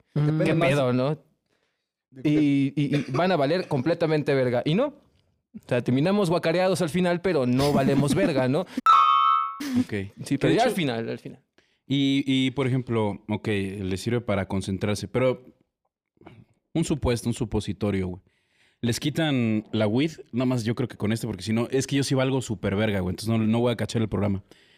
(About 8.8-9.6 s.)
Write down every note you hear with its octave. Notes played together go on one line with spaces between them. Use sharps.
C#6 D#6 E6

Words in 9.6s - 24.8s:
Ok. Sí, pero ya hecho- al final, al final. Y, y, por ejemplo, ok, le sirve para concentrarse, pero un supuesto, un supositorio, güey. Les quitan la weed, nada más yo creo que con este, porque si no, es que yo sí valgo súper verga, güey, entonces no, no voy a cachar el programa.